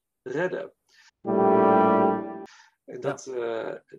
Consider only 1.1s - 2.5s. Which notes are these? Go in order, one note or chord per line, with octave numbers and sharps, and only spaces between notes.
A#1 A2 G3 G4